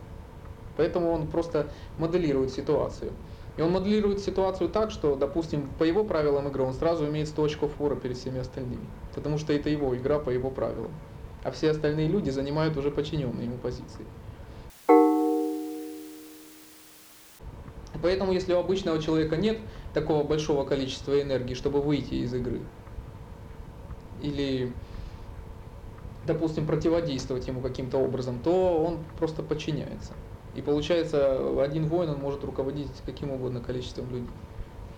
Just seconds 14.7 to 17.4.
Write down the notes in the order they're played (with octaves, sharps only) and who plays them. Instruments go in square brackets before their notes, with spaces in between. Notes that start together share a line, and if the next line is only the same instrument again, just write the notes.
[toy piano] D#4 G4 A#4 F#5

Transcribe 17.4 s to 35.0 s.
Поэтому, если у обычного человека нет такого большого количества энергии, чтобы выйти из игры, или, допустим, противодействовать ему каким-то образом, то он просто подчиняется. И получается, один воин он может руководить каким угодно количеством людей.